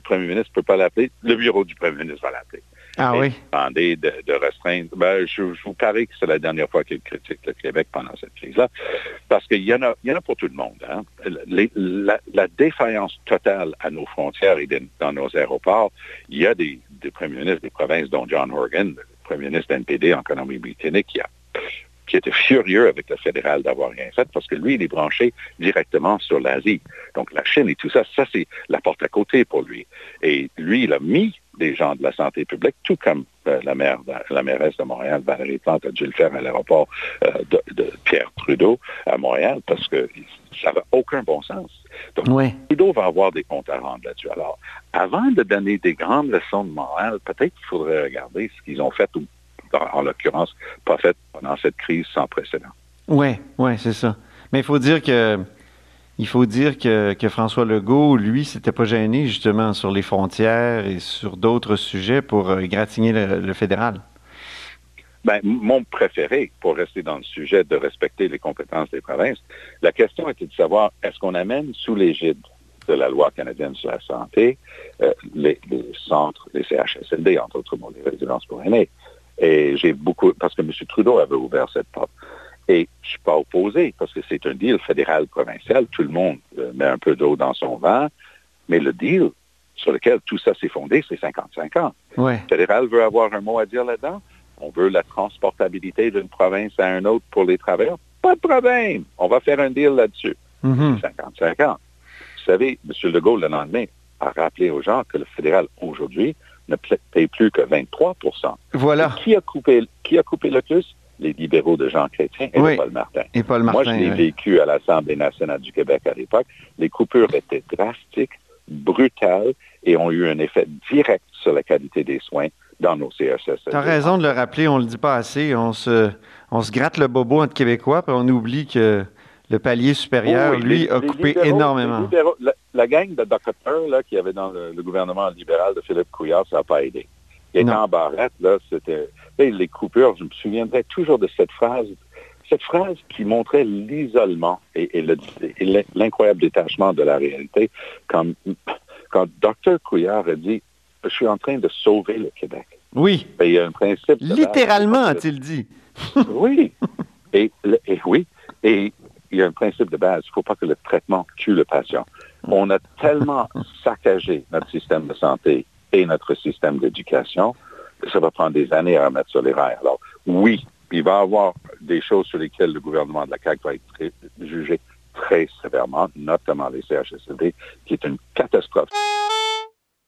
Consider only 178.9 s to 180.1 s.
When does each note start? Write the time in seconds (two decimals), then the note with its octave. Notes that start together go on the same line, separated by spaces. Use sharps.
178.94 G#4
179.29 A4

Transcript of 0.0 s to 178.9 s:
premier ministre ne peut pas l'appeler, le bureau du premier ministre va l'appeler. Ah oui. demander de, de restreindre. Ben, je, je vous parie que c'est la dernière fois qu'il critique le Québec pendant cette crise-là. Parce qu'il y en a, il y en a pour tout le monde. hein. Les- la, la défaillance totale à nos frontières et dans nos aéroports, il y a des, des premiers ministres des provinces, dont John Horgan, le premier ministre NPD en Colombie-Britannique, qui a qui était furieux avec le fédéral d'avoir rien fait parce que lui, il est branché directement sur l'Asie. Donc la Chine et tout ça, ça c'est la porte à côté pour lui. Et lui, il a mis des gens de la santé publique, tout comme euh, la, maire, la mairesse de Montréal, Valérie Plante, a dû le faire à l'aéroport euh, de, de Pierre Trudeau à Montréal parce que ça n'a aucun bon sens. Donc. Trudeau va avoir des comptes à rendre là-dessus. Alors, avant de donner des grandes leçons de morale, peut-être qu'il faudrait regarder ce qu'ils ont fait, ou en l'occurrence, pas fait pendant cette crise sans précédent. Oui, oui, c'est ça. Mais il faut dire que il faut dire que, que François Legault, lui, s'était pas gêné justement sur les frontières et sur d'autres sujets pour euh, égratigner le, le fédéral. Ben, mon préféré, pour rester dans le sujet de respecter les compétences des provinces, la question était de savoir est-ce qu'on amène sous l'égide de la loi canadienne sur la santé euh, les, centres, les CHSLD, entre autres, les résidences pour aînés? Et j'ai beaucoup, parce que M. Trudeau avait ouvert cette porte. Et je suis pas opposé, parce que c'est un deal fédéral-provincial. Tout le monde euh, met un peu d'eau dans son vin. Mais le deal sur lequel tout ça s'est fondé, c'est 55 ans. Le fédéral veut avoir un mot à dire là-dedans. On veut la transportabilité d'une province à un autre pour les travailleurs. Pas de problème. On va faire un deal là-dessus. Mhm. 55 ans. Vous savez, M. Legault, le lendemain, a rappelé aux gens que le fédéral, aujourd'hui, ne paye plus que 23% Voilà. Qui a coupé, qui a coupé le plus? Les libéraux de Jean Chrétien et Oui. de Paul Martin. Et Paul Moi, je Martin. l'ai oui. vécu à l'Assemblée nationale du Québec à l'époque. Les coupures étaient drastiques, brutales et ont eu un effet direct sur la qualité des soins dans nos CHS. Tu as raison de le rappeler, on le dit pas assez. On se, on se gratte le bobo entre Québécois, puis on oublie que le palier supérieur, Oui, lui, les- a coupé libéraux- énormément. la, la gang de docteurs là, qui avait dans le, le gouvernement libéral de Philippe Couillard, ça n'a pas aidé. Il était en barrette, là, c'était. Les coupures, je me souviendrai toujours de cette phrase. Cette phrase qui montrait l'isolement et, et le- et l'in- l'incroyable détachement de la réalité. Quand, quand Dr Couillard a dit Je suis en train de sauver le Québec. Oui, Ben, il y a un principe. littéralement, a-t-il dit. Oui. Et, oui. Et il y a un principe de base. Il ne faut pas que le traitement tue le patient. On a tellement saccagé notre système de santé et notre système d'éducation ça va prendre des années à remettre sur les rails. Alors, oui, il va y avoir des choses sur lesquelles le gouvernement de la CAQ va être jugé très sévèrement, notamment les CHSLD, qui est une catastrophe